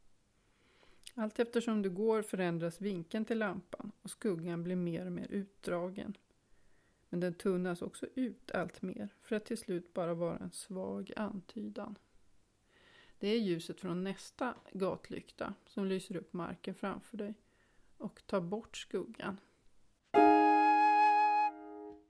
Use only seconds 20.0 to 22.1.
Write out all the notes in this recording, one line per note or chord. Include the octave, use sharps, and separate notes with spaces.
D#4 G#4 F5 G#5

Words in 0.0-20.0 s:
Allt eftersom du går förändras vinkeln till lampan och skuggan blir mer och mer utdragen. Men den tunnas också ut allt mer för att till slut bara vara en svag antydan. Det är ljuset från nästa gatlykta som lyser upp marken framför dig och tar bort skuggan.